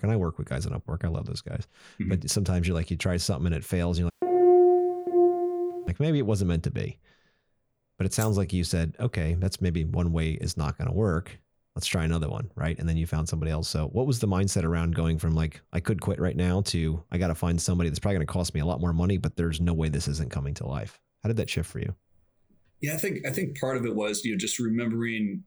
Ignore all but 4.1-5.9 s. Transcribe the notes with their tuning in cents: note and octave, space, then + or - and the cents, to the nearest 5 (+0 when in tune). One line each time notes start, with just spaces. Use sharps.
F4 +40
F4 +15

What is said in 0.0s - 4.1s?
and I work with guys on Upwork. I love those guys. Mm-hmm. But sometimes you're like, you try something and it fails. And you're